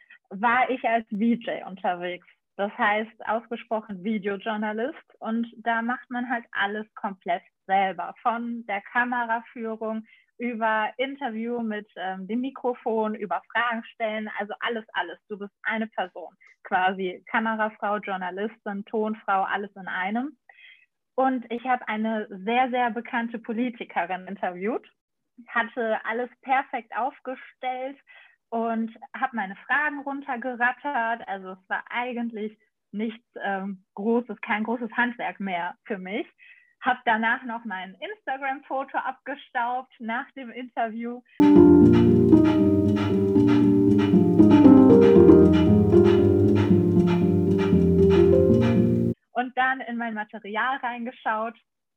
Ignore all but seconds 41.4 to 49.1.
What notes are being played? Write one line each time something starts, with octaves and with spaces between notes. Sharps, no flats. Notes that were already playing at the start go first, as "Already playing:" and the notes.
Already playing: G3 D4
F2 F4
A#2
G3
G3 D#4
G2
G#2
G3
A#2 D4
G3
G#2
F3
G#2 D#4
D4
G3 C4
D4
G3 A#4
G4
F2 F4
D#4
G3
G#2
G3 F4
G2
G#2
F3
F3
G2
G3
F2
G3 G4
F4
G2
C5
A#2
F3